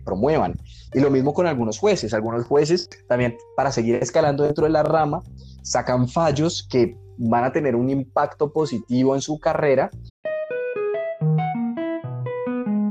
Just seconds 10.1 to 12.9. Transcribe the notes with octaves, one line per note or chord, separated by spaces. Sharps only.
D#5
B4
G#4
E5
D#3
F#5
A#3
E4
B2
B4
B3
G#3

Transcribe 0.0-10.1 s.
promuevan. Y lo mismo con algunos jueces. Algunos jueces también para seguir escalando dentro de la rama sacan fallos que van a tener un impacto positivo en su carrera,